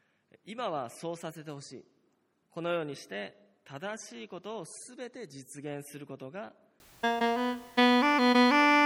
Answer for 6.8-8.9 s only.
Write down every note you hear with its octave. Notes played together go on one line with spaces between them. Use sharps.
A#3
A#3
B3
B3
D4
B3
B3
D4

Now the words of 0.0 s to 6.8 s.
今はそうさせてほしい。このようにして正しいことを全て実現することが